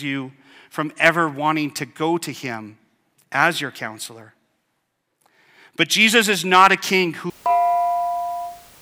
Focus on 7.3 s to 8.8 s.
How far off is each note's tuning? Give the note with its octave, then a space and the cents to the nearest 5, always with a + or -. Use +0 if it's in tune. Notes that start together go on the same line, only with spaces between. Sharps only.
F5 +0 B5 +0